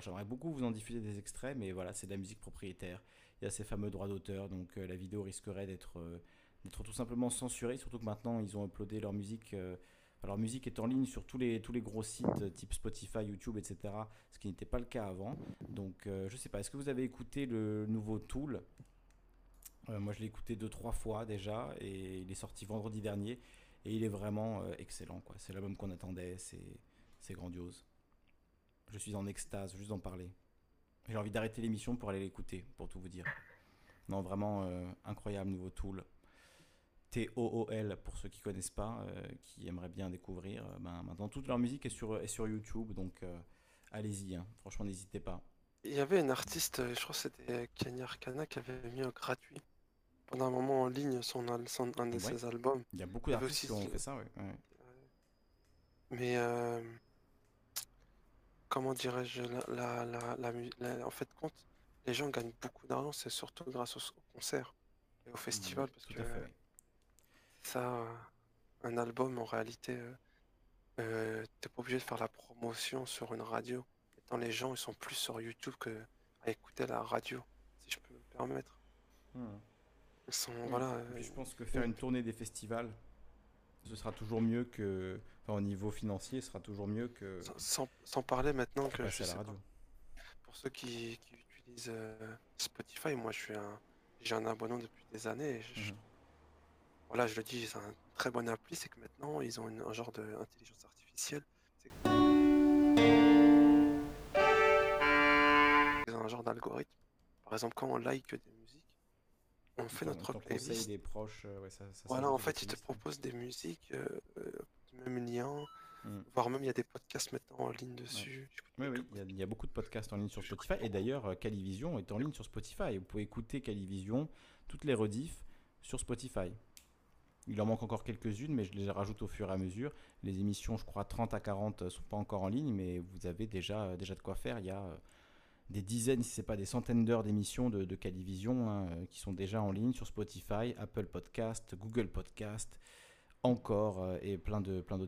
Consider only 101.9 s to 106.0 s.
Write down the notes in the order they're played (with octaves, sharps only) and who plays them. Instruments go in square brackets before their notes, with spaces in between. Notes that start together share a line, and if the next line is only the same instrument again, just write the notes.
[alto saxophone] D4 [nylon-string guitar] F#4
[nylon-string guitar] D3 [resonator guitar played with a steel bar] A#3
[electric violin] G4 A4 [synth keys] D5
[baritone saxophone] D3 [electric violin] F6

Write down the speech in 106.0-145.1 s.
qu'ils ont un genre d'algorithme. Par exemple, quand on like des musiques, on fait notre playlist. des proches, euh, voilà, en fait, ils te proposent des musiques, euh, euh, du même lien, hmm. voire même il y a des podcasts maintenant en ligne dessus. Oui, oui, il y, a, beaucoup de podcasts en ligne sur Spotify. Et d'ailleurs, Calivision est en ligne sur Spotify. Vous pouvez écouter Calivision, toutes les rediffs sur Spotify. Il en manque encore quelques-unes, mais je les rajoute au fur et à mesure. Les émissions, je crois, 30 à 40 ne sont pas encore en ligne, mais vous avez déjà, euh, déjà de quoi faire. Il y a euh, des dizaines, si ce n'est pas des centaines d'heures d'émissions de, de Calivision hein, euh, qui sont déjà en ligne sur Spotify, Apple Podcast, Google Podcast, encore, et plein d'autres plein